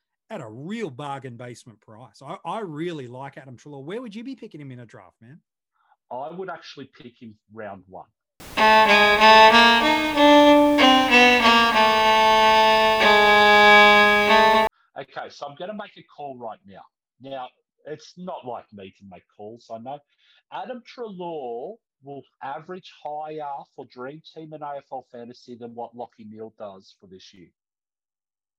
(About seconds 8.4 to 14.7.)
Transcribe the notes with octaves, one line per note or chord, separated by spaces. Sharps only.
A3
G#3
A3
A#3
D#4
D4
C4
B3
A#3
A3
G#3
A3